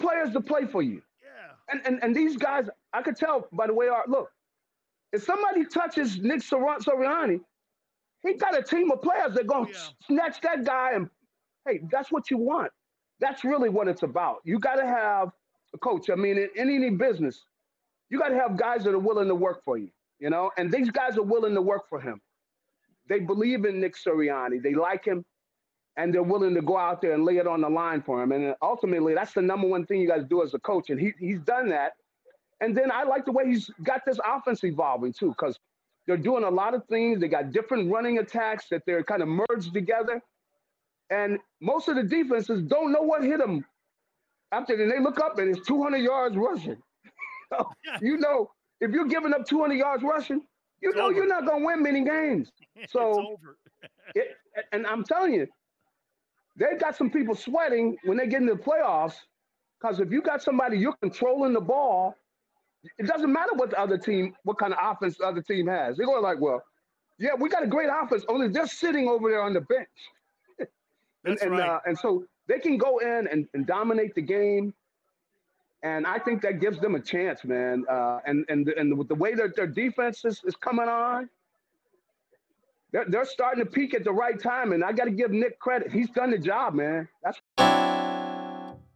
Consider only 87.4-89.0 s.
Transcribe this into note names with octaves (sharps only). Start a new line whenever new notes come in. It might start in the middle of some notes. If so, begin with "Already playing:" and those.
F#3 C4 D4 E4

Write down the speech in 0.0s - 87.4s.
players to play for you. Yeah. And and, and these guys, I could tell by the way our look, if somebody touches Nick Sirianni, he got a team of players that going to oh, yeah. snatch that guy and hey, that's what you want. That's really what it's about. You got to have a coach. I mean, in, in any business, you got to have guys that are willing to work for you, you know, and these guys are willing to work for him. They believe in Nick Sirianni. They like him, and they're willing to go out there and lay it on the line for him. And ultimately, that's the number one thing you guys do as a coach. And he, he's done that. And then I like the way he's got this offense evolving too, because they're doing a lot of things. They got different running attacks that they're kind of merged together. And most of the defenses don't know what hit them after then they look up and it's 200 yards rushing. you know, if you're giving up 200 yards rushing, you it's know over. you're not going to win many games. So, it, and I'm telling you, they've got some people sweating when they get into the playoffs because if you got somebody you're controlling the ball, it doesn't matter what the other team, what kind of offense the other team has. They're going like, well, yeah, we got a great offense, only they're sitting over there on the bench. and, and, right. uh, and so they can go in and, and, dominate the game. And I think that gives them a chance, man. Uh, and and and with the way that their defense is, is coming on, they're, they're starting to peak at the right time. And I got to give Nick credit. He's done the job, man. That's